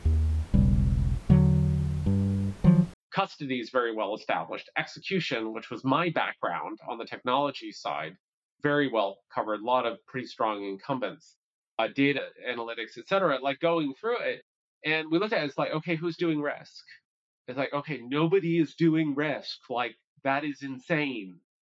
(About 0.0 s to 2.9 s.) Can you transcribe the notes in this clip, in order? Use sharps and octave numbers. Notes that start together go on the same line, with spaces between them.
D#2
E1 B1 C#3 G3
E2 D3 F#3
G2
D#3 F3 F#3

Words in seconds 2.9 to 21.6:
custody is very well established. Execution, which was my background on the technology side, very well covered. A lot of pretty strong incumbents, uh, data analytics, et cetera. Like going through it, and we looked at it, it's like, okay, who's doing risk? It's like, okay, nobody is doing risk. Like, that is insane.